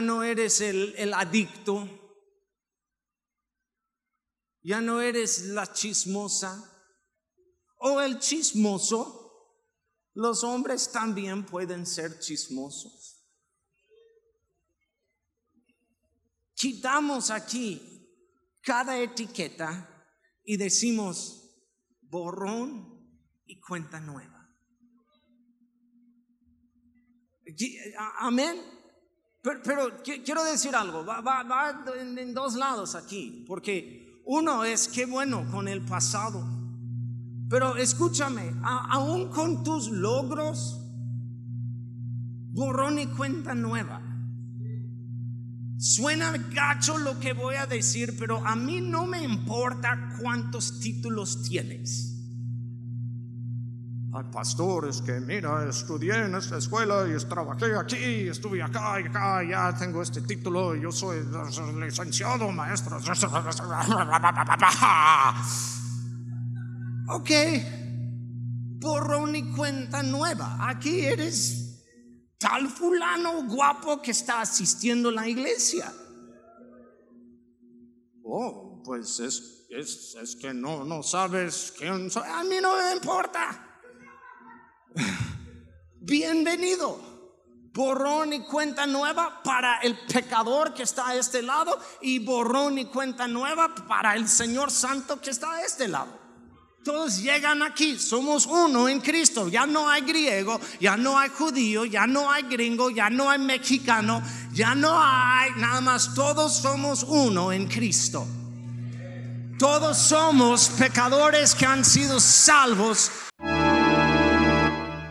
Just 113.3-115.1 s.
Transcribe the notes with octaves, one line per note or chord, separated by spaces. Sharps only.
D#2 A3 D4 E4 E5 G#5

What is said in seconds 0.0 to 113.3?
no eres el, el adicto, ya no eres la chismosa o el chismoso. Los hombres también pueden ser chismosos. Quitamos aquí cada etiqueta y decimos borrón y cuenta nueva. Amén. Pero, quiero decir algo, va, en dos lados aquí, porque uno es qué bueno con el pasado. Pero escúchame, aún con tus logros, borrón y cuenta nueva. Suena gacho lo que voy a decir, pero a mí no me importa cuántos títulos tienes. Al pastor es que, mira, estudié en esta escuela y trabajé aquí, estuve acá y acá, ya tengo este título, yo soy licenciado, maestro. Ok, borrón y cuenta nueva. Aquí eres tal fulano guapo que está asistiendo a la iglesia. Oh, pues es, es, es que no, no sabes quién soy. A mí no me importa. Bienvenido. Borrón y cuenta nueva para el pecador que está a este lado y borrón y cuenta nueva para el Señor Santo que está a este lado. Todos llegan aquí, somos uno en Cristo. Ya no hay griego, ya no hay judío, ya no hay gringo, ya no hay mexicano, ya no hay nada más. Todos somos uno en Cristo. Todos somos pecadores que han sido salvos